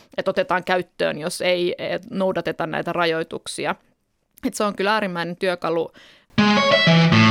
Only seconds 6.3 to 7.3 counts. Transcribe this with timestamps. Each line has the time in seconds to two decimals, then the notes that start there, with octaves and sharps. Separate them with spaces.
6.39 G#3
6.57 C#5
6.72 E5
6.87 E3
7.13 A2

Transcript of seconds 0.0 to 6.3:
että otetaan käyttöön, jos ei noudateta näitä rajoituksia. Et se on kyllä äärimmäinen työkalu